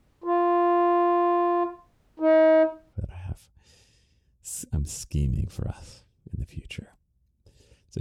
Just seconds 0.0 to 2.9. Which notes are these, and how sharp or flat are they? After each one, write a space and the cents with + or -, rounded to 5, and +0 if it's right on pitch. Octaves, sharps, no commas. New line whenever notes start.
F4 -5
D#4 +35